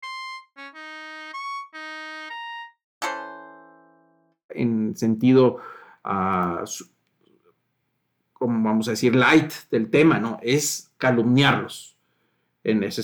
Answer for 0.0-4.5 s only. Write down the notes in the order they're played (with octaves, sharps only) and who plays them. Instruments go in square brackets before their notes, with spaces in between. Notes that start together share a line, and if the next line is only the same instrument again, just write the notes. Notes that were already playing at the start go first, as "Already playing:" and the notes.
[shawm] C6
C#4
D#4
C#6
D#4
A#5
[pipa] E3 C#4 A4 C5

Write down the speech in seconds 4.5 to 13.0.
en sentido, uh, como vamos a decir, light del tema, no, es calumniarlos en ese